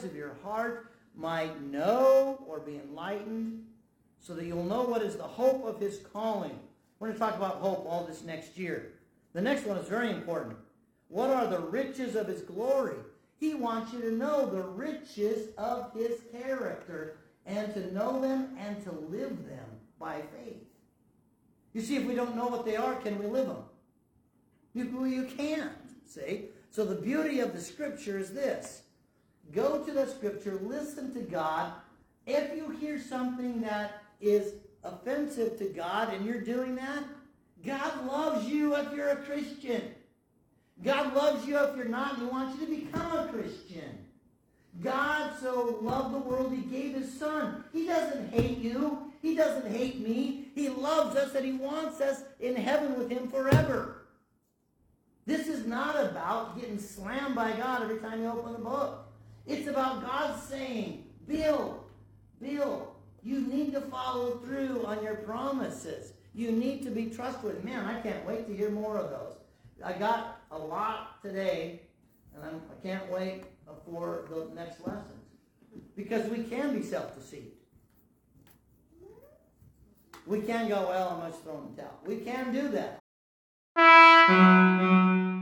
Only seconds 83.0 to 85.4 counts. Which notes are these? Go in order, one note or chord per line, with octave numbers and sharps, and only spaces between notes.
E4
F#3
F#3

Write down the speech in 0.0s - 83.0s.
of your heart might know or be enlightened so that you'll know what is the hope of his calling. We're going to talk about hope all this next year. The next one is very important. What are the riches of his glory? He wants you to know the riches of his character and to know them and to live them by faith. You see, if we don't know what they are, can we live them? You, you can't, see? So the beauty of the scripture is this. Go to the scripture, listen to God. If you hear something that is offensive to God and you're doing that, God loves you if you're a Christian. God loves you if you're not, he wants you to become a Christian. God so loved the world, he gave his son. He doesn't hate you. He doesn't hate me. He loves us and he wants us in heaven with him forever. This is not about getting slammed by God every time you open the book. It's about God saying, Bill, Bill, you need to follow through on your promises. You need to be trustworthy. Man, I can't wait to hear more of those. I got a lot today, and I'm, I can not wait for the next lessons. Because we can be self-deceived. We can go, well, I must throw in the towel. We can do that.